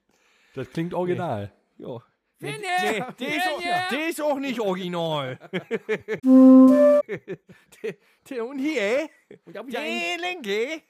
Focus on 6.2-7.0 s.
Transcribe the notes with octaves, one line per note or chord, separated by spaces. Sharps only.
C4
D5